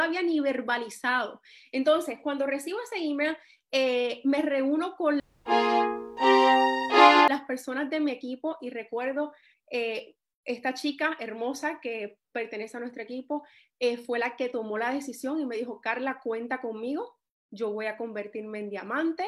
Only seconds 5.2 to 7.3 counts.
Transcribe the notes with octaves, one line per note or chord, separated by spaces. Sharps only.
A#3 F4 G#4 G#5
C4 G4 A#5
D4 F4 G#4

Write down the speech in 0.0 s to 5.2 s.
había ni verbalizado. Entonces, cuando recibo ese email, eh, me reúno con